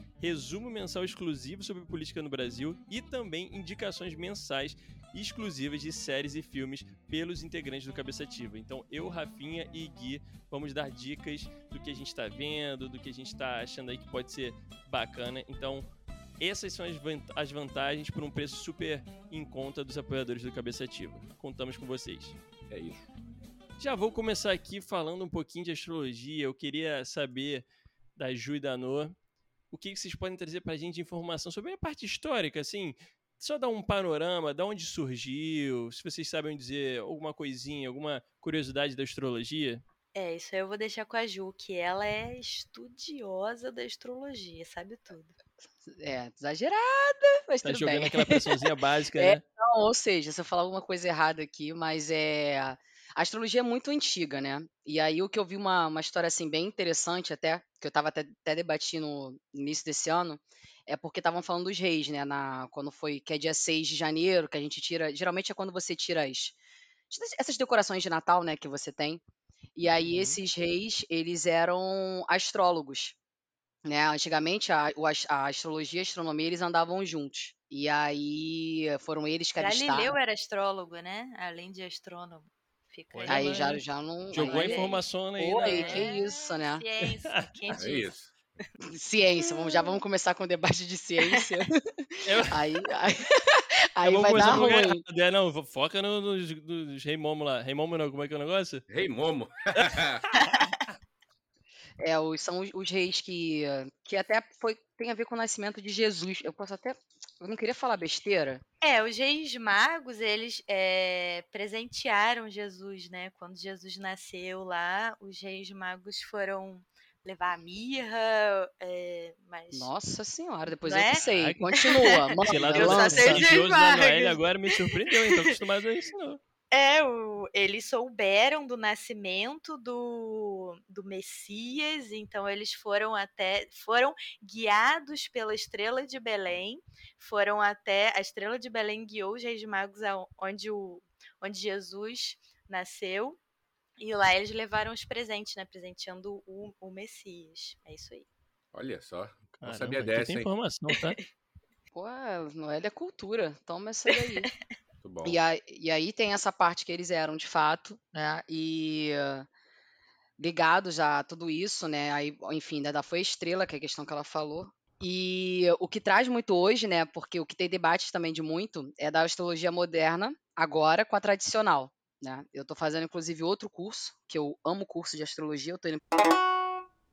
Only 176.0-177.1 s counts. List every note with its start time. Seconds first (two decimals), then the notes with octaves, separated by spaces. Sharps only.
176.12 E3
176.18 G#3
176.24 E3
176.31 F#4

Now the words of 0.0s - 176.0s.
resumo mensal exclusivo sobre política no Brasil e também indicações mensais exclusivas de séries e filmes pelos integrantes do Cabeça Ativa. Então, eu, Rafinha e Gui vamos dar dicas do que a gente está vendo, do que a gente está achando aí que pode ser bacana. Então, essas são as vantagens por um preço super em conta dos apoiadores do Cabeça Ativa. Contamos com vocês. É isso. Já vou começar aqui falando um pouquinho de astrologia. Eu queria saber da Ju e da Noa. O que vocês podem trazer para a gente de informação sobre a parte histórica, assim, só dar um panorama de onde surgiu, se vocês sabem dizer alguma coisinha, alguma curiosidade da astrologia. É, isso aí eu vou deixar com a Ju, que ela é estudiosa da astrologia, sabe tudo. É, exagerada, mas tá tudo jogando bem. aquela pressãozinha básica, é, né? Não, ou seja, se eu falar alguma coisa errada aqui, mas é a astrologia é muito antiga, né? E aí o que eu vi uma, uma história assim bem interessante até, que eu estava até, até debatindo no início desse ano, é porque estavam falando dos reis, né? Na, quando foi, que é dia 6 de janeiro, que a gente tira. Geralmente é quando você tira as. Essas decorações de Natal, né, que você tem. E aí uhum. esses reis, eles eram astrólogos. Né? Antigamente a, a astrologia e a astronomia eles andavam juntos. E aí foram eles que Galileu era astrólogo, né? Além de astrônomo. Fica aí, aí já, já não. Jogou aí, a informação aí. Oi, né? que isso, né? Ciência, quem É isso. Ciência, vamos, já vamos começar com o debate de ciência. Eu... Aí, aí, aí vai dar ruim. É, não, foca nos no, no, Rei Momo lá. Rei Momo não, como é que é o negócio? Rei Momo. É, os, são os, os, reis que, que até foi, tem a ver com o nascimento de Jesus. Eu posso até. Eu não queria falar besteira. É, os reis magos, eles é, presentearam Jesus, né? Quando Jesus nasceu lá, os reis magos foram levar a mirra, é, mas... Nossa senhora, depois não eu é? que sei. Continua. Mano, eu só sei de agora me surpreendeu? Tô acostumado a isso, não. É, o, eles souberam do nascimento do, do Messias, então eles foram até foram guiados pela estrela de Belém, foram até a estrela de Belém guiou os reis magos onde o onde Jesus nasceu e lá eles levaram os presentes, né, presenteando o, o Messias. É isso aí. Olha só, não sabia dessa, tem informação, tá? Pô, Noel é cultura. Toma essa daí. E, a, e aí tem essa parte que eles eram de fato, né? E ligados a tudo isso, né? Aí, enfim, ainda foi estrela, que é a questão que ela falou. E o que traz muito hoje, né? Porque o que tem debate também de muito é da astrologia moderna, agora com a tradicional. Né? Eu estou fazendo, inclusive, outro curso, que eu amo curso de astrologia, eu estou indo